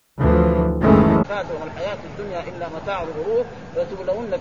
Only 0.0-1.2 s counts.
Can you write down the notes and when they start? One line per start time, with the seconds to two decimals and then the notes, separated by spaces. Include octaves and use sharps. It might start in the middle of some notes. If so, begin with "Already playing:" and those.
0.18 D2 E3 F3
0.81 F#1 D#3 E3 G#3 A3 C#4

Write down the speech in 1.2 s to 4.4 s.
فاز وما الحياة الدنيا إلا متاع الغرور. لتبلون